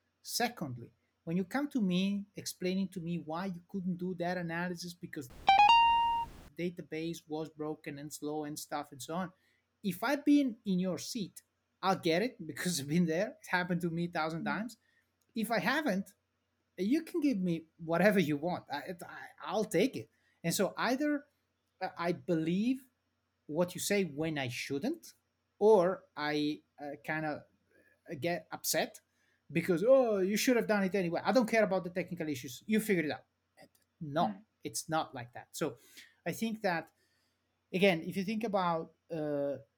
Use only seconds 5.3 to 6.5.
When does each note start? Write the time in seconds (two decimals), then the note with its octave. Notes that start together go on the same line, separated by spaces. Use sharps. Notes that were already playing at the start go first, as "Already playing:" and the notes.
5.49 G5
5.59 G#5
5.69 A#5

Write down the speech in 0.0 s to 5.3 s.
Secondly, when you come to me explaining to me why you couldn't do that analysis because